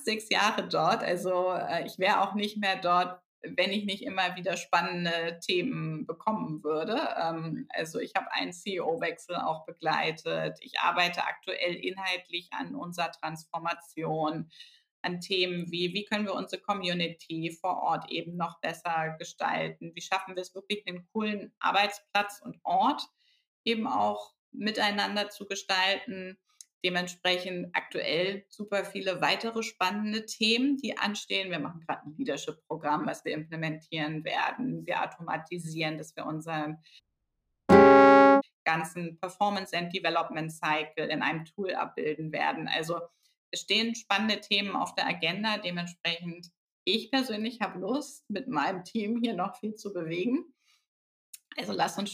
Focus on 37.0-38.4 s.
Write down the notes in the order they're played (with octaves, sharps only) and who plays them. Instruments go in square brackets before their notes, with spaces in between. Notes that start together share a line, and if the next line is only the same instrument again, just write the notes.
[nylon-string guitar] G#3 G4 [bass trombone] C#4